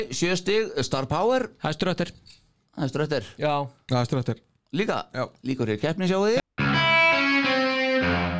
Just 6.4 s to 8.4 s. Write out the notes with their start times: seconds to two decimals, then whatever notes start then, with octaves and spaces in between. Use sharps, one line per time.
6.59 C#2
6.75 E4
7.13 C#4
7.44 C4
8.02 F2